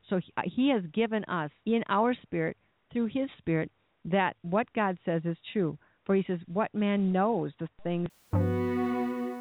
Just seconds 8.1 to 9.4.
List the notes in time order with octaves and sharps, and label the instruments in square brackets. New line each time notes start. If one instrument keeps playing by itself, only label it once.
[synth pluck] G2 F3 [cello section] B3 F#4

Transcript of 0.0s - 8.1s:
So He, he has given us in our spirit through His Spirit that what God says is true. For He says, "What man knows the things